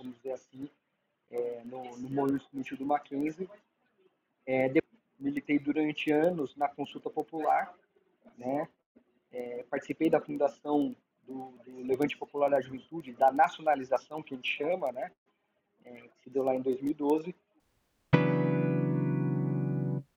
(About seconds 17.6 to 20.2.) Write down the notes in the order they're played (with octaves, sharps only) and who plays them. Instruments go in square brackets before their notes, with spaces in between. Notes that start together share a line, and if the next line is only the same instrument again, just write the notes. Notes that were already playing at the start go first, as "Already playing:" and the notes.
[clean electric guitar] C#3 E3 F#3 B3 D4 B4